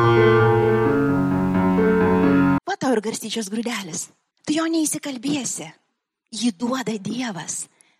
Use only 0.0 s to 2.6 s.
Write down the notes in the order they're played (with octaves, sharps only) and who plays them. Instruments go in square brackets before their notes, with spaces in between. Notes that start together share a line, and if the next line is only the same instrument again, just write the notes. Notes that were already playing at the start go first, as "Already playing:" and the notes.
Already playing: [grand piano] A#2
A3
A#2
A3
C#3
F#2
F#2
F#2
A3
F#2
C#3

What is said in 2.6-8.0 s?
Va tau ir garstyčios grūdelis. Tu jo neįsikalbėsi. Jį duoda Dievas